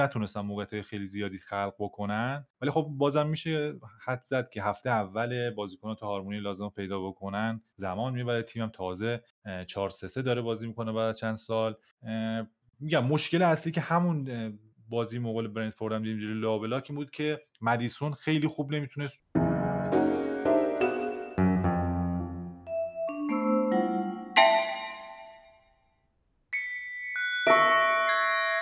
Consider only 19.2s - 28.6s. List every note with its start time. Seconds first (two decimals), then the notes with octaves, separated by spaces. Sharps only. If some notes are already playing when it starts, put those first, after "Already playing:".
19.35 F#1 E2 E3
19.92 A#3 C#4 D#4 F#4 G#4
20.45 D4 D#4 G4 A#4 C5 E5
20.80 B3 F#4 G#4 F5 E7
21.38 F#2
21.64 F2
22.67 E5
23.08 D4 C#6
23.29 A3 B3 D4 C5 C#6 E6
23.72 G3 E4 F4 F#5
24.36 E5 G5 A5 C6 B6
26.53 B6 C#7
27.16 F#6
27.47 E5 C#6 E6 A#6 D7
28.07 G#6 A6 C7